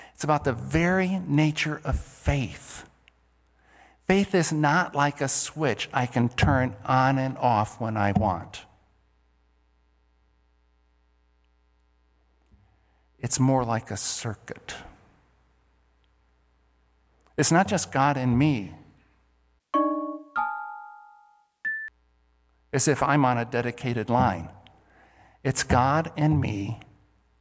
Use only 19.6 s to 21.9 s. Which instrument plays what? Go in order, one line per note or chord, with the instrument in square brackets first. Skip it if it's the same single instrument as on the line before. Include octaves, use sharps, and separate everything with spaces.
[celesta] D4 D#4 D5 D#5 C#6
G#5 A5 D#6 F6
A6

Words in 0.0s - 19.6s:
it's about the very nature of faith. Faith is not like a switch I can turn on and off when I want. It's more like a circuit. It's not just God and me,